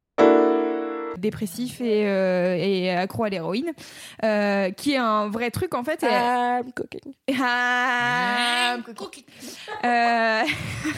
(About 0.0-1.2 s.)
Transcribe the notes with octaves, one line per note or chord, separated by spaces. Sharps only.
A#3 D4 E4 F#4 A4 D5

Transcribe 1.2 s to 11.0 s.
dépressif et, euh, et accro à l'héroïne, qui est un vrai truc en fait. et- I'm cooking. Ah, euh,